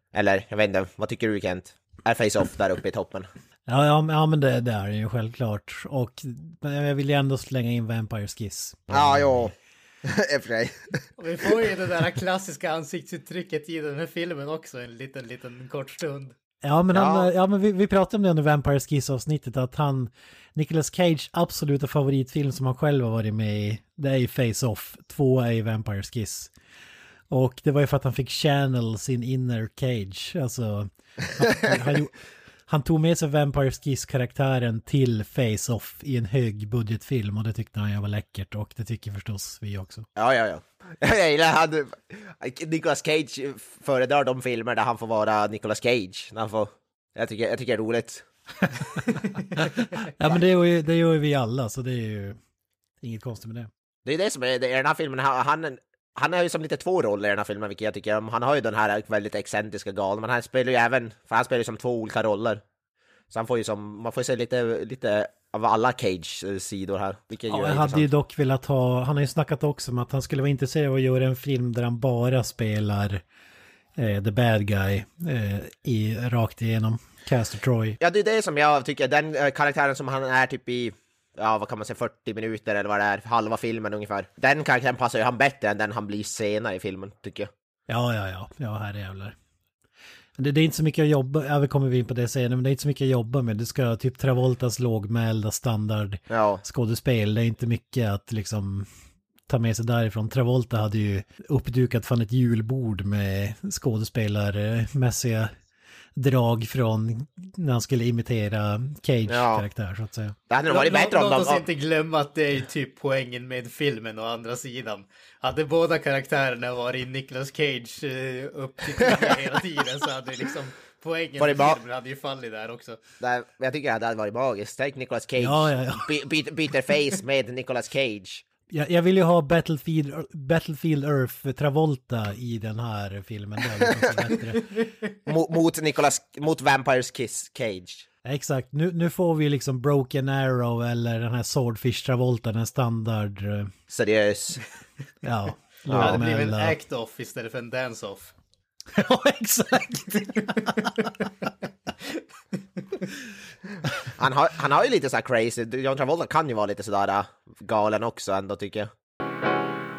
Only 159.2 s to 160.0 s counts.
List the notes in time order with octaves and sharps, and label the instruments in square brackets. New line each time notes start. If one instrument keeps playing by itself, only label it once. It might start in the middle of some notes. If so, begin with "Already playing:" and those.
Already playing: [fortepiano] C3 E3 G#3 C#4 F#4
C3 E3 G#3 C#4 F#4